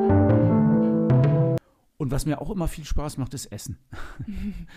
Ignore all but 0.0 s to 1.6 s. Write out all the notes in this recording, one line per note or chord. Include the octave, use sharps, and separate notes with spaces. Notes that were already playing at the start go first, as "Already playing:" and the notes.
Already playing: A3 G4
G2 D4
A2 C5
E3
A3
D3
E3
E3
C3 E4
D3
E3
C3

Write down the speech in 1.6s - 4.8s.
Und was mir auch immer viel Spaß macht, ist Essen.